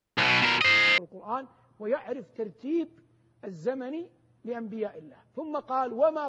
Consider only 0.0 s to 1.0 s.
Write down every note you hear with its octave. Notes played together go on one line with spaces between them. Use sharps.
B1 B2
B2 A#4
C5 D#5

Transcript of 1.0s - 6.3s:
القرآن ويعرف ترتيب الزمن لأنبياء الله. ثم قال وما